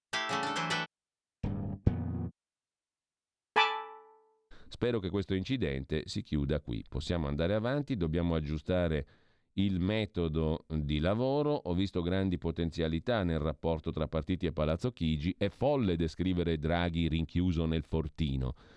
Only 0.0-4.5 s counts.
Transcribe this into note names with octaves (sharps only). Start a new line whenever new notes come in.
A3 E4 G4 E5 F5
C#3 G3 A3
D4 A4
E3 F#3 E4 C5
A4 B4 D5 E5 F#5 G5
D1 G2
F2 A#2 D#3 B3
A4 G#5 A5 B5 D6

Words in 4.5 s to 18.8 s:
Spero che questo incidente si chiuda qui. Possiamo andare avanti, dobbiamo aggiustare il metodo di lavoro, ho visto grandi potenzialità nel rapporto tra partiti e Palazzo Chigi, è folle descrivere Draghi rinchiuso nel fortino.